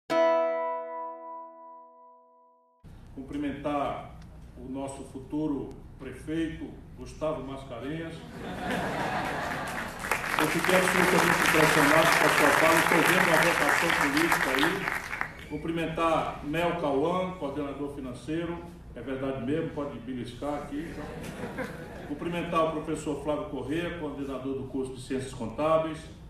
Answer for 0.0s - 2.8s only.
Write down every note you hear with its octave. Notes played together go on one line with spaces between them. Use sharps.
B3 E4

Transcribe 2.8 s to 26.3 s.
cumprimentar o nosso futuro prefeito, Gustavo Mascarenhas. Eu fiquei absolutamente impressionado com a sua fala, estou vendo uma votação política aí. Cumprimentar Mel Cauã, coordenador financeiro, é verdade mesmo, pode beliscar aqui. Cumprimentar o professor Flávio Corrêa, coordenador do curso de Ciências Contábeis.